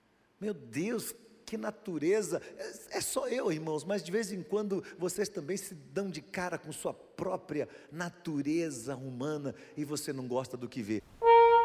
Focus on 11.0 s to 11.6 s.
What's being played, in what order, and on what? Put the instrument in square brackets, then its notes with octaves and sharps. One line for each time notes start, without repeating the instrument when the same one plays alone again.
[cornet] A#4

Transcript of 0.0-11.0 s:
Meu Deus, que natureza. É, é só eu, irmãos, mas de vez em quando vocês também se dão de cara com sua própria natureza humana e você não gosta do que vê.